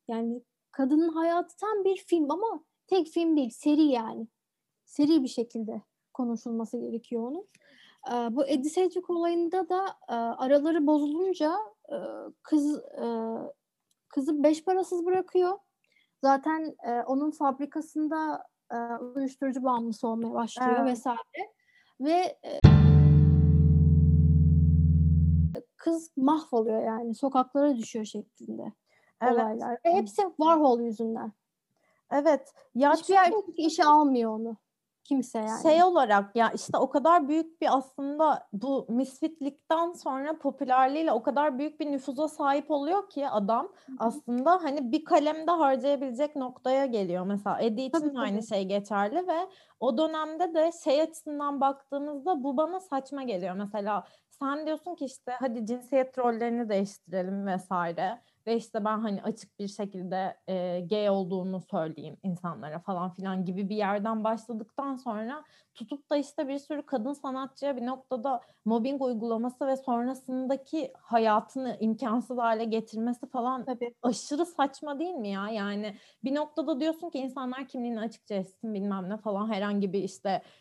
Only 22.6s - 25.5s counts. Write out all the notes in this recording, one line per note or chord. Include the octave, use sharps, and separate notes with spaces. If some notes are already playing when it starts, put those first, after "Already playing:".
E2 D3 G3 A3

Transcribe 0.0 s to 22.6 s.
Yani kadının hayatı tam bir film ama tek film değil, seri yani. Seri bir şekilde konuşulması gerekiyor onun. Ee, bu Eddie Sedgwick olayında da e, araları bozulunca e, kız e, kızı beş parasız bırakıyor. Zaten onun fabrikasında uyuşturucu bağımlısı olmaya başlıyor Evet. vesaire. Ve